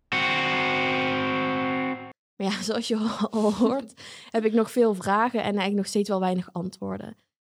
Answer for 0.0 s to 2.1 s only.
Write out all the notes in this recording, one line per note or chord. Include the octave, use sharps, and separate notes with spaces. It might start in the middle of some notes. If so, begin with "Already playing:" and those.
C4 F#4